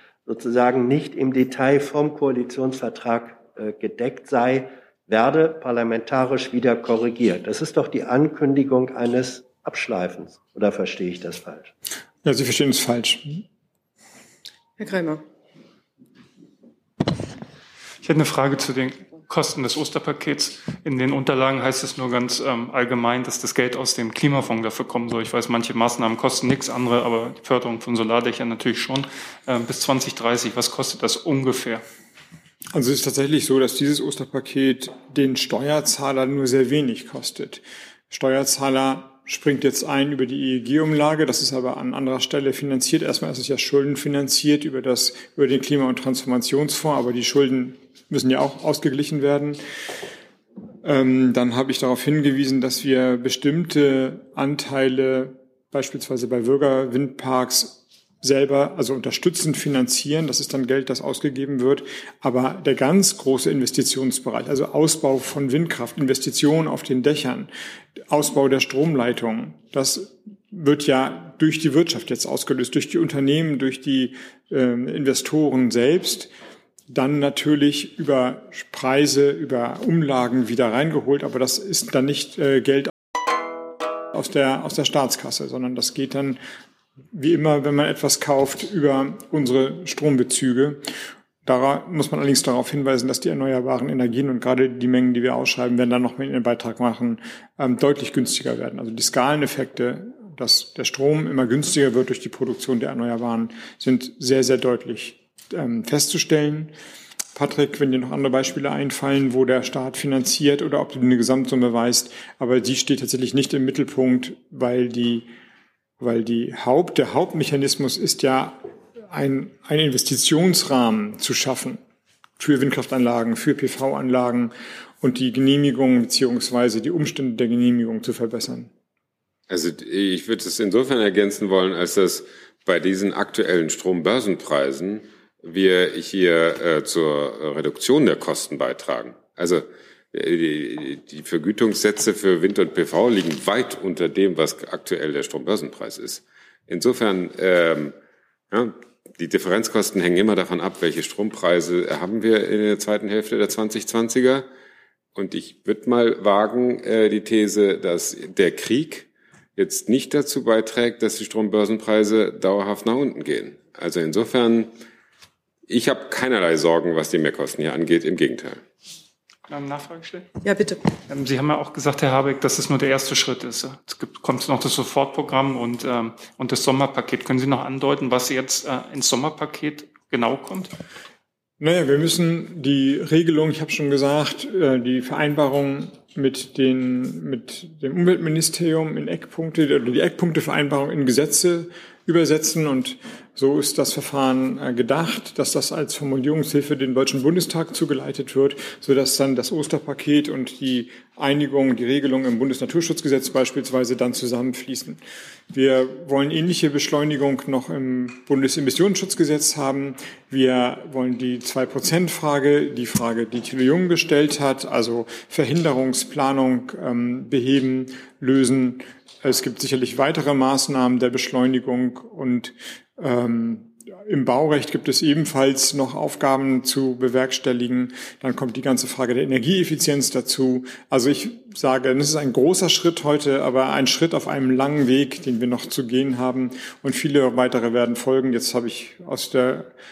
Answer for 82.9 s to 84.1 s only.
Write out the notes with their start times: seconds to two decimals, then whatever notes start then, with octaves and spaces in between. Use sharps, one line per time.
83.15 B5
83.27 C#3 E3 G#3 B3 C6
83.80 E3 G#3 B3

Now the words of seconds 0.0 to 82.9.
sozusagen nicht im Detail vom Koalitionsvertrag äh, gedeckt sei, werde parlamentarisch wieder korrigiert. Das ist doch die Ankündigung eines Abschleifens. Oder verstehe ich das falsch? Ja, Sie verstehen es falsch. Herr Kreimer. Ich hätte eine Frage zu den Kosten des Osterpakets. In den Unterlagen heißt es nur ganz ähm, allgemein, dass das Geld aus dem Klimafonds dafür kommen soll. Ich weiß, manche Maßnahmen kosten nichts, andere, aber die Förderung von Solardächern natürlich schon. Ähm, bis 2030, was kostet das ungefähr? Also es ist tatsächlich so, dass dieses Osterpaket den Steuerzahler nur sehr wenig kostet. Steuerzahler springt jetzt ein über die EEG-Umlage. Das ist aber an anderer Stelle finanziert. Erstmal ist es ja schuldenfinanziert über das, über den Klima- und Transformationsfonds, aber die Schulden müssen ja auch ausgeglichen werden. Ähm, dann habe ich darauf hingewiesen, dass wir bestimmte Anteile beispielsweise bei Bürgerwindparks selber, also unterstützend finanzieren. Das ist dann Geld, das ausgegeben wird. Aber der ganz große Investitionsbereich, also Ausbau von Windkraft, Investitionen auf den Dächern, Ausbau der Stromleitungen, das wird ja durch die Wirtschaft jetzt ausgelöst, durch die Unternehmen, durch die äh, Investoren selbst dann natürlich über Preise, über Umlagen wieder reingeholt, aber das ist dann nicht äh, Geld